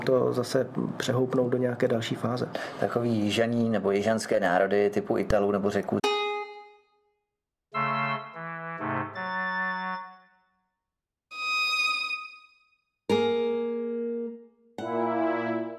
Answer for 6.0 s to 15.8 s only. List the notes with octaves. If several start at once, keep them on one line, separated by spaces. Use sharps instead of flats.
G#4
C#3 A3 C6 E6
E3
G#2 C3 A3
F#3 A6
D#6
A#3 G#4 A#4
A#2 E4 F#5